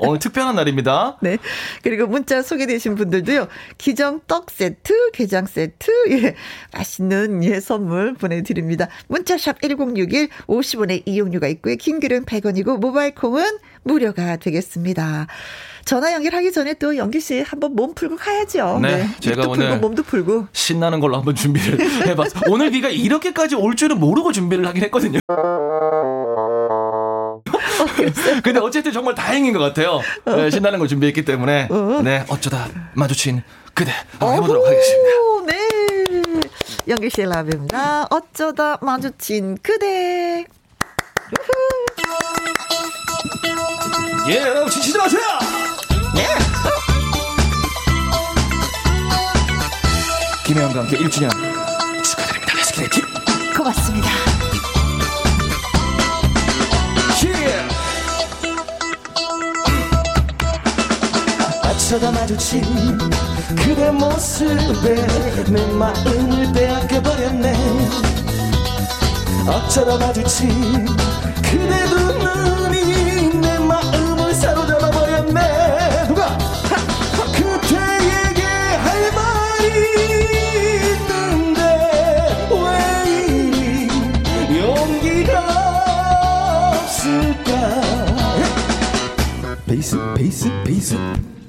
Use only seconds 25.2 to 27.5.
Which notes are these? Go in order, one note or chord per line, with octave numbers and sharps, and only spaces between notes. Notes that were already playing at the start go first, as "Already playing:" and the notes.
F3
D#3
F3
D3
D#3
D#3
D#3
C3
A#2
A2
A#2
A2
A2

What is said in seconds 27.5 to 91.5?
어, 근데 어쨌든 정말 다행인 것 같아요. 네, 신나는 걸 준비했기 때문에 어. 네 어쩌다 마주친 그대 한번 해보도록 하겠습니다. 네, 연기 씨의 라브입니다. 어쩌다 마주친 그대. 예, 여러분 지치지 마세요. 예. 김혜영과 함께 1주년 축하드립니다. 레스키네티. 고맙습니다. 어쩌다 마주친 그대 모습에 내 마음을 빼앗겨버렸네 어쩌다 마주친 그대 두눈 베이스 베이스 베이스.